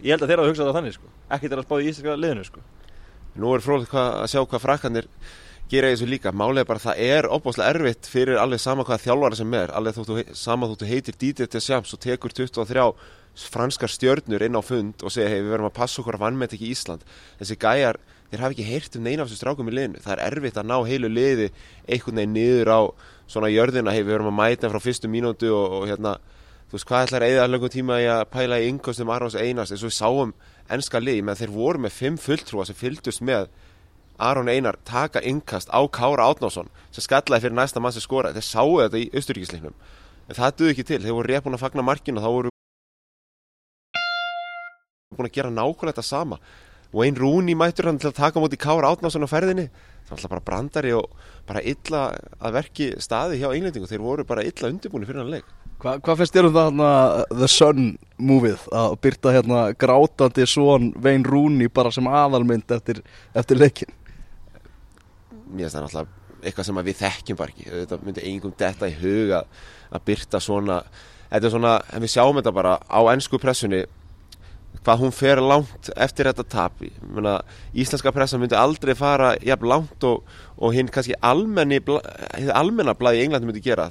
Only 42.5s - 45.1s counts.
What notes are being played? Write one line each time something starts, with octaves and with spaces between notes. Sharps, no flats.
F5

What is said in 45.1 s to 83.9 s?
við búin að gera nákvæmlega þetta sama. Wayne Rooney mættur hann til að taka á móti Kára Átnánsson á ferðinni. Það var alltaf bara brandari og bara illa að verki staði hjá englendingu þeir voru bara illa undirbúni fyrir hann leik. Hva, hvað finnst þér um það hérna The Sun movið að byrta hérna grátandi svon Wayne Rooney bara sem aðalmynd eftir, eftir leikin mér finnst það náttúrulega eitthvað sem við þekkjum bara ekki. Þetta myndi engum detta í huga að byrta svona þetta er svona, en við sjáum þetta bara á ennsku pressunni hvað hún fer langt eftir þetta tap. Muna, íslenska pressa myndi aldrei fara jafn langt og, og hinn kannski almenni, almenna blæði í Englandi myndi gera.